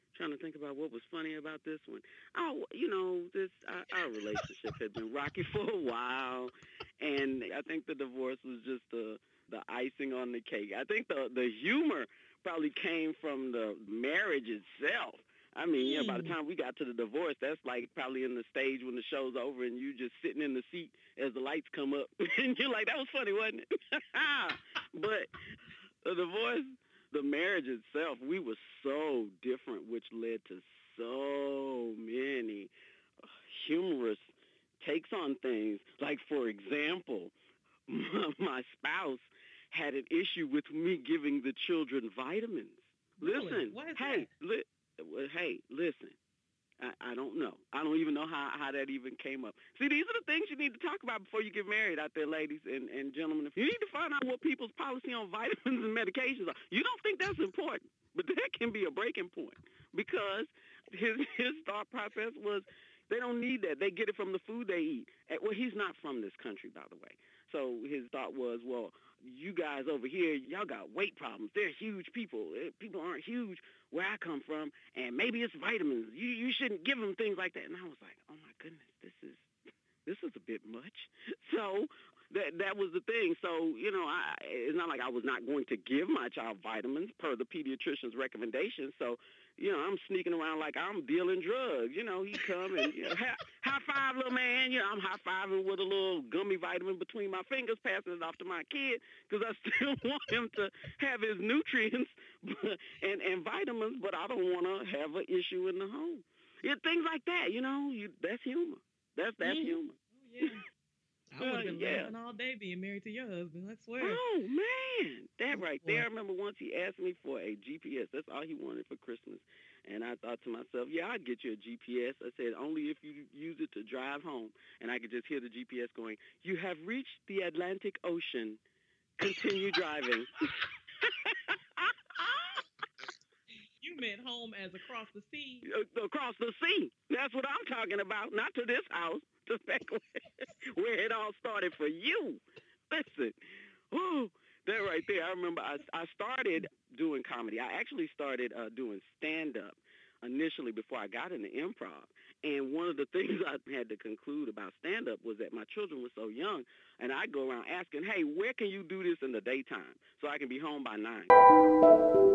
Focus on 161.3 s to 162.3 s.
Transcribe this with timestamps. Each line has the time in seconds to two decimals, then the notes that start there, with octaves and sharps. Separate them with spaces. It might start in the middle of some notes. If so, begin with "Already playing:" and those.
Already playing: B4 G5 B5
161.50 D#4
161.82 B4 E5
162.14 G4